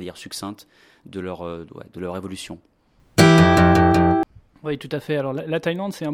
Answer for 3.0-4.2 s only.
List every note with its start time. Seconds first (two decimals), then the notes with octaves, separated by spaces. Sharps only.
3.18 E3 E4 G4
3.38 F2
3.57 F2
3.75 F2
3.94 F2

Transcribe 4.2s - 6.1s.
Oui, tout à fait. Alors la, Thaïlande, c'est un